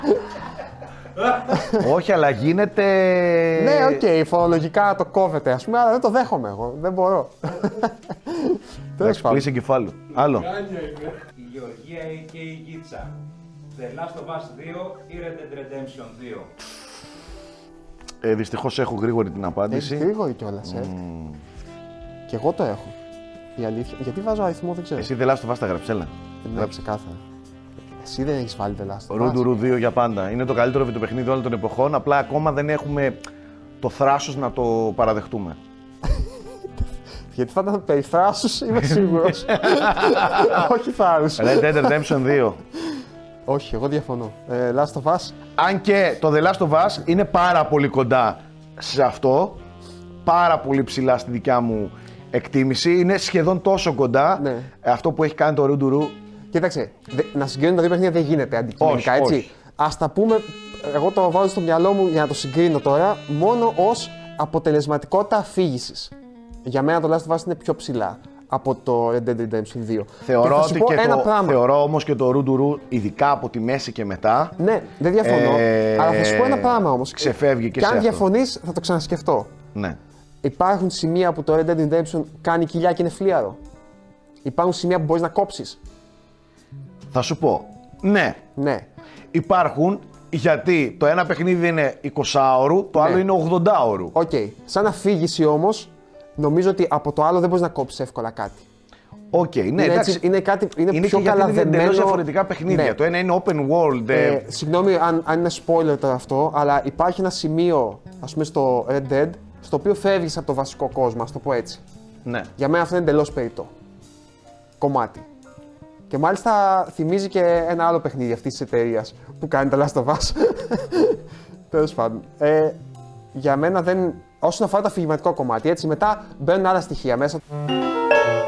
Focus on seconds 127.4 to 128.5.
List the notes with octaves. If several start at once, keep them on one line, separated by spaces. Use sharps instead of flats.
D3
C4 F#4 F7
E4
A#4
A4 C#5 D5 E7
A#2